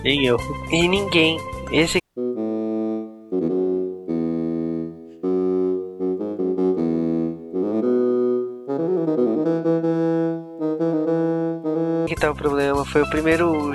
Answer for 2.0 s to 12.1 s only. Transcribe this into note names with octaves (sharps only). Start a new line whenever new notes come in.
B2
A2
F#2
E2
F#2
E2
F#2
F#2
G#2
F#2
F#2
E2
F#2
G#2
A2
B2
C#3
E3
F#3
E3
D#3
B2
A2
D#3
E3
E3
E3
D#3
E3
D#3
E3
D#3
E3